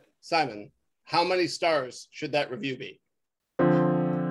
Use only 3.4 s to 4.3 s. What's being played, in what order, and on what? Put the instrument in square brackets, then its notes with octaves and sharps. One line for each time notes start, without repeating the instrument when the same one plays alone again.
[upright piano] D3 F3 C4